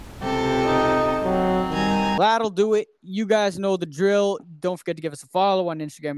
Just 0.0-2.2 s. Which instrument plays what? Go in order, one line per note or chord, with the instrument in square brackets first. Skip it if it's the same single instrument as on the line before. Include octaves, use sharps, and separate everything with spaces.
[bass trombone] C#2 [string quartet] C3 G4 A4
[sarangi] D#4
[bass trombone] F#3 [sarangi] C4
[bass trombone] D#3 [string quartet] G3 G#5 A#5